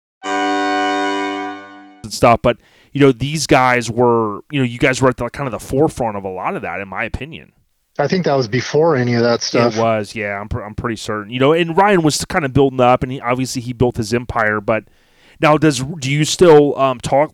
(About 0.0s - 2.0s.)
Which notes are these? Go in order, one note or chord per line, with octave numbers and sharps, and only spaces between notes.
G2 F#5